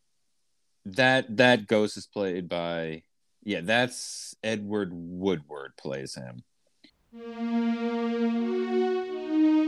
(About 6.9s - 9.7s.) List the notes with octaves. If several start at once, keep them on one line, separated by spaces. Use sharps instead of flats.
A#3
F#4
D#4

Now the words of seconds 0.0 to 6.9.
that that ghost is played by yeah, that's Edward Woodward plays him,